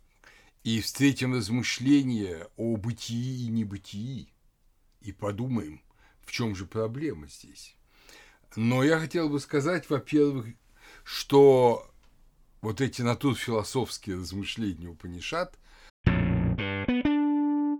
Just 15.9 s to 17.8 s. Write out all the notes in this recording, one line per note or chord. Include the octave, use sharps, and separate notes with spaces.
A#1 F2 A2 C#3
G2
B3
D4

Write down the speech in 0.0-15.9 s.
и встретим размышления о бытии и небытии и подумаем, в чем же проблема здесь. Но я хотел бы сказать, во-первых, что вот эти натурфилософские размышления Упанишат,